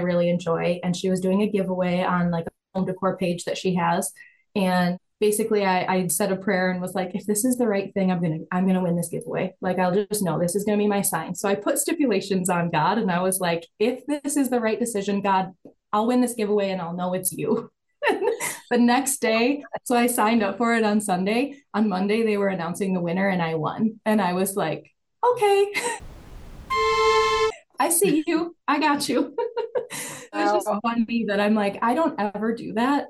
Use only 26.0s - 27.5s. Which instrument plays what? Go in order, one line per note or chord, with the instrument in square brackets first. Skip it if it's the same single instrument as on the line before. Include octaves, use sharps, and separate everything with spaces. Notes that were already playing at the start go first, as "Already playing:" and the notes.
[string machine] A4 [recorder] C6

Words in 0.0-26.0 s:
really enjoy and she was doing a giveaway on like a home decor page that she has and basically I, I said a prayer and was like, if this is the right thing, I'm gonna I'm gonna win this giveaway. Like I'll just know this is gonna be my sign. So I put stipulations on God and I was like, if this is the right decision, God, I'll win this giveaway and I'll know it's you. the next day, so I signed up for it on Sunday. On Monday, they were announcing the winner and I won. And I was like, okay,